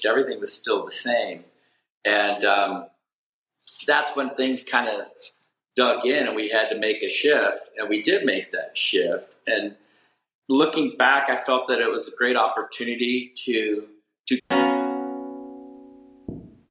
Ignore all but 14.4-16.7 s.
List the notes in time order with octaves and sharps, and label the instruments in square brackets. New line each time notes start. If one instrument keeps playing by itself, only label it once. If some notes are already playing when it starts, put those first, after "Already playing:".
[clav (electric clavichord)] B3 C#4 F#4 B4 F5 A#5